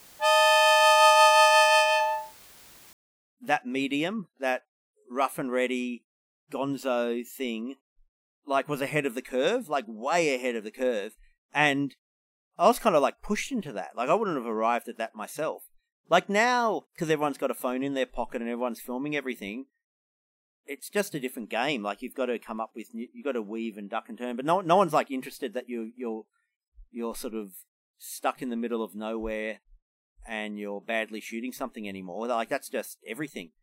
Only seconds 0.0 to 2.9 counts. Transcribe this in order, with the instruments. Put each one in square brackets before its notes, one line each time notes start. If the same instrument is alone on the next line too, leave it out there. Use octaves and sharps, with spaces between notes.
[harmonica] D#5 A5